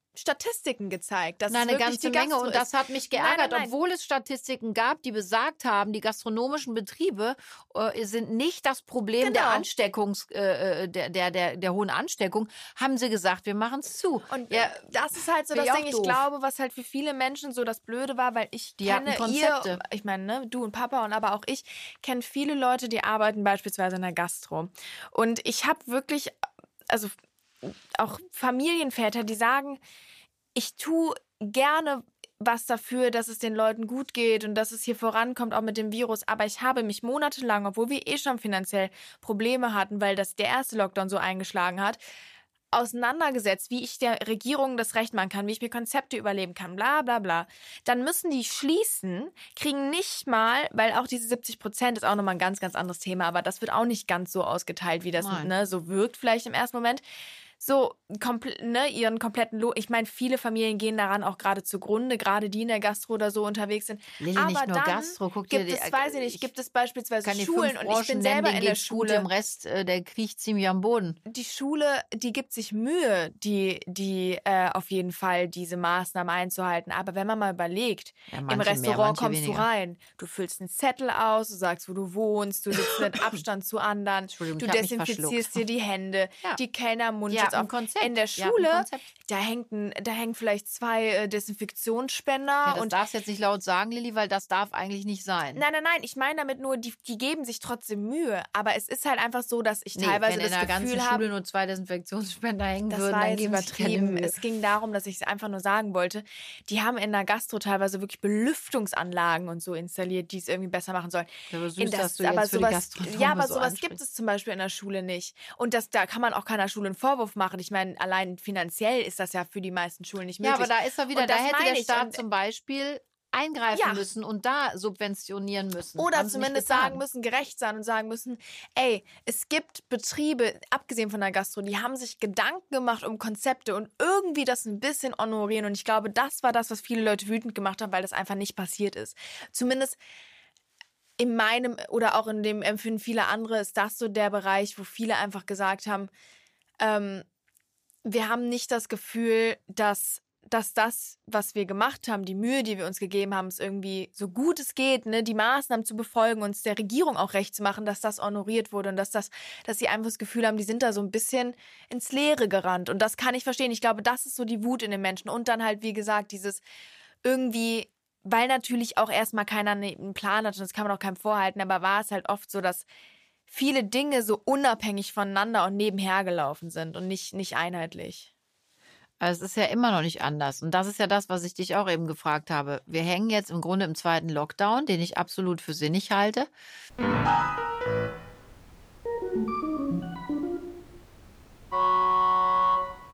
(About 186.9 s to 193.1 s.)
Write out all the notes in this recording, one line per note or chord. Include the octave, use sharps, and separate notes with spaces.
G2 A#3 B3
A#1 D3
G5 G#5 A#5 D#6 E6 F#6
B5 D#6
A#4
A1 B4
A#4
F#4
A3
D6
D#4
C#4
F3
F#5
B5
D4
F4
F#3 F#4 B5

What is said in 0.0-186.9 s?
Statistiken gezeigt. Das nein, eine ganze Menge. Und das hat mich geärgert, nein, nein, nein. obwohl es Statistiken gab, die besagt haben, die gastronomischen Betriebe äh, sind nicht das Problem genau. der Ansteckungs, äh, äh, der, der, der, der hohen Ansteckung, haben sie gesagt, wir machen es zu. Und ja, das ist halt so das Ding, ich glaube, was halt für viele Menschen so das Blöde war, weil ich die kenne ihr, ich meine, ne, du und Papa und aber auch ich kenne viele Leute, die arbeiten beispielsweise in der Gastro. Und ich habe wirklich, also auch Familienväter, die sagen, ich tue gerne was dafür, dass es den Leuten gut geht und dass es hier vorankommt, auch mit dem Virus. Aber ich habe mich monatelang, obwohl wir eh schon finanziell Probleme hatten, weil das der erste Lockdown so eingeschlagen hat, auseinandergesetzt, wie ich der Regierung das Recht machen kann, wie ich mir Konzepte überleben kann, bla bla bla. Dann müssen die schließen, kriegen nicht mal, weil auch diese 70 Prozent ist auch nochmal ein ganz, ganz anderes Thema, aber das wird auch nicht ganz so ausgeteilt, wie das ne, so wirkt vielleicht im ersten Moment so komplett, ne, ihren kompletten Lohn. Ich meine, viele Familien gehen daran auch gerade zugrunde, gerade die in der Gastro oder so unterwegs sind. Lili, Aber nicht nur dann Gastro, guck gibt dir es, weiß ich nicht, gibt es beispielsweise Schulen und ich bin selber in der Schule. Im Rest, äh, der kriecht ziemlich am Boden. Die Schule, die gibt sich Mühe, die, die äh, auf jeden Fall diese Maßnahmen einzuhalten. Aber wenn man mal überlegt, ja, im Restaurant mehr, kommst weniger. du rein, du füllst einen Zettel aus, du sagst, wo du wohnst, du sitzt mit Abstand zu anderen, du desinfizierst dir die Hände, ja. die Kellner Mund ja, auf Konzept. in der Schule. Ja, da hängt ein, da hängen vielleicht zwei äh, Desinfektionsspender. Ja, das und darfst jetzt nicht laut sagen, Lilly, weil das darf eigentlich nicht sein. Nein, nein, nein. Ich meine damit nur, die, die geben sich trotzdem Mühe. Aber es ist halt einfach so, dass ich nee, teilweise wenn das in der Gefühl ganzen Schule nur zwei Desinfektionsspender hängen das würden, war dann jetzt übertrieben. Es ging darum, dass ich es einfach nur sagen wollte. Die haben in der Gastro teilweise wirklich Belüftungsanlagen und so installiert, die es irgendwie besser machen sollen. Aber, süß, das, dass du aber sowas, ja, aber so sowas gibt es zum Beispiel in der Schule nicht. Und das, da kann man auch keiner Schule einen Vorwurf machen. Ich meine, allein finanziell ist das ja für die meisten Schulen nicht möglich. Ja, aber da ist er wieder, da hätte der Staat zum Beispiel eingreifen ja. müssen und da subventionieren müssen. Oder zumindest sagen müssen, gerecht sein und sagen müssen, ey, es gibt Betriebe, abgesehen von der Gastro, die haben sich Gedanken gemacht um Konzepte und irgendwie das ein bisschen honorieren. Und ich glaube, das war das, was viele Leute wütend gemacht haben, weil das einfach nicht passiert ist. Zumindest in meinem oder auch in dem Empfinden vieler andere ist das so der Bereich, wo viele einfach gesagt haben, ähm, wir haben nicht das Gefühl, dass dass das, was wir gemacht haben, die Mühe, die wir uns gegeben haben, es irgendwie so gut es geht, ne, die Maßnahmen zu befolgen, uns der Regierung auch recht zu machen, dass das honoriert wurde und dass das, dass sie einfach das Gefühl haben, die sind da so ein bisschen ins Leere gerannt. Und das kann ich verstehen. Ich glaube, das ist so die Wut in den Menschen. Und dann halt, wie gesagt, dieses irgendwie, weil natürlich auch erstmal keiner einen Plan hat und das kann man auch keinem vorhalten, aber war es halt oft so, dass viele Dinge so unabhängig voneinander und nebenher gelaufen sind und nicht, nicht einheitlich. Also es ist ja immer noch nicht anders. Und das ist ja das, was ich dich auch eben gefragt habe. Wir hängen jetzt im Grunde im zweiten Lockdown, den ich absolut für sinnig halte.